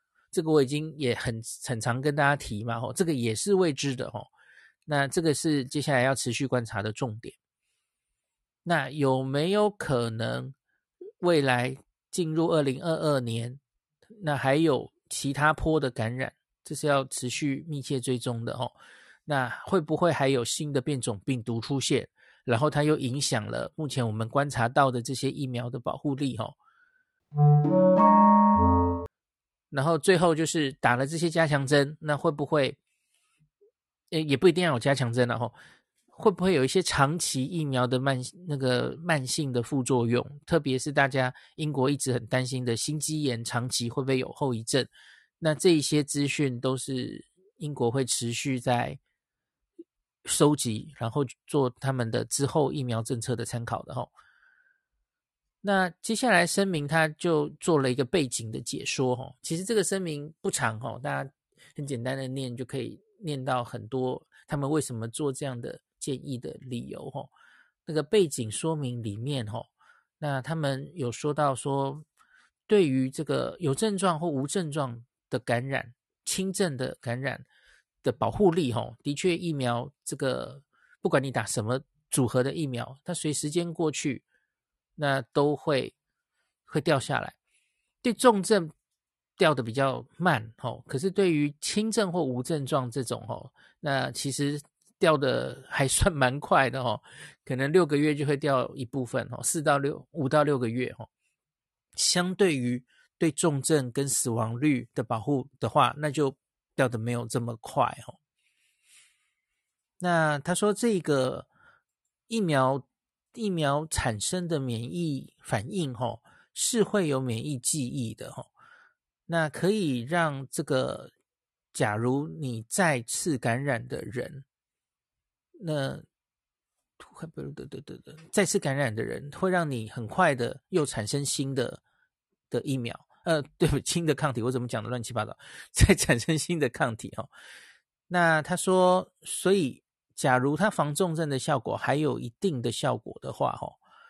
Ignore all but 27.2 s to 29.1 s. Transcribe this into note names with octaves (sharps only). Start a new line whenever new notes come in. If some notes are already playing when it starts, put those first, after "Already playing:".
D3
F#3 D4 E4
G#3 D5 A#5 C#6
F2